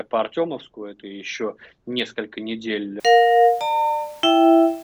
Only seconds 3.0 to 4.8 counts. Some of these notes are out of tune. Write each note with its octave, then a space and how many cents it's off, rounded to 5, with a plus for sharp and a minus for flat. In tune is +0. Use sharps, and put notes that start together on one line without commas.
A#4 +0 F5 +30
D5 +30 A#5 -45
E4 +10 E5 +0 G5 +0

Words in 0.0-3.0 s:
по Артемовску, это еще несколько недель,